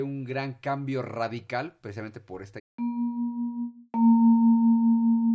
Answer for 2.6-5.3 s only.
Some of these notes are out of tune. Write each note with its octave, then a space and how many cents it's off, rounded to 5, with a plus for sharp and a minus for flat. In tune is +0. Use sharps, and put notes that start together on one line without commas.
A#3 +40
A#3 -25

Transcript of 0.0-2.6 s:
un gran cambio radical, precisamente por esta